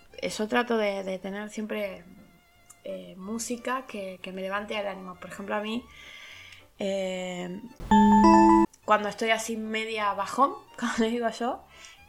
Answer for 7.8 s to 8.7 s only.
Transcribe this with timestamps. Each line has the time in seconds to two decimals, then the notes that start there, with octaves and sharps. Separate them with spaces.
7.91 G#3 A5
8.12 A5
8.24 E4 B5
8.34 A5
8.49 B5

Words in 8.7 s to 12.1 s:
cuando estoy así media bajón, como le digo yo,